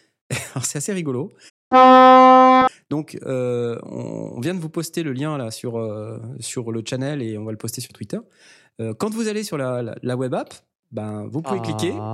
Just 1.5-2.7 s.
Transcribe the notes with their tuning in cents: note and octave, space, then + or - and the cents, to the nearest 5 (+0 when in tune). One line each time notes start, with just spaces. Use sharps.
C4 -30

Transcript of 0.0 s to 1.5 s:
Alors c'est assez rigolo.